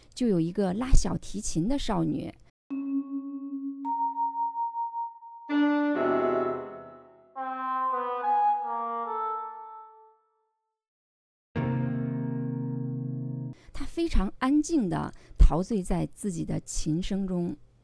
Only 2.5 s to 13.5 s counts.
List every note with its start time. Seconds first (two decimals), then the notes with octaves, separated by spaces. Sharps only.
2.70 C#4
3.85 A#5
5.50 D4
5.94 E2 C3 G#3 F#4 E5
7.37 C4
7.92 B3
8.23 G#5
8.62 A#3
9.05 A4
11.56 C3 D#3 A#3